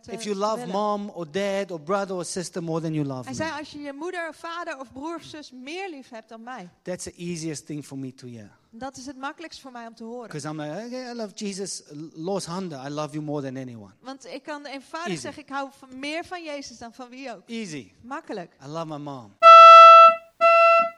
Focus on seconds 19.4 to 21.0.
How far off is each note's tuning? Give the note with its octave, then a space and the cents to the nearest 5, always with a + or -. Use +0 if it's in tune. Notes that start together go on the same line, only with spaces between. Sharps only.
E5 +15
E5 +30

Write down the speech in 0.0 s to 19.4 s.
te, If you love willen. mom or dad or brother or sister more than you love Hij zei, me, als je je moeder, vader of broer of zus meer lief hebt dan mij. that's the easiest thing for me to hear. Dat is het makkelijkst voor mij om te horen. Because I'm like, okay, I love Jesus. Los Honda, I love you more than anyone. Want ik kan eenvoudig Easy. zeggen, ik hou van, meer van Jezus dan van wie ook. Easy. Makkelijk. I love my mom.